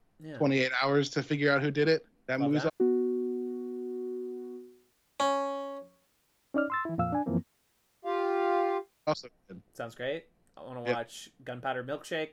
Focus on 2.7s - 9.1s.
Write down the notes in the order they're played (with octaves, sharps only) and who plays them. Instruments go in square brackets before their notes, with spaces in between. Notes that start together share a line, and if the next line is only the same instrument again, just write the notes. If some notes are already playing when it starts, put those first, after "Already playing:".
[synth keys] B3 F#4
[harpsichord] C#4
[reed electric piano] C#4 D#4 D5 F6
C6 E6 A6
E3 E4
F2 A#2 F3 F5 E6
D4 G#5
F#2 E3 F3 A#3 C4
[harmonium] F4 G4 F5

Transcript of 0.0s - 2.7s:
Yeah, 28 hours to figure out who did it. That Love movie's that.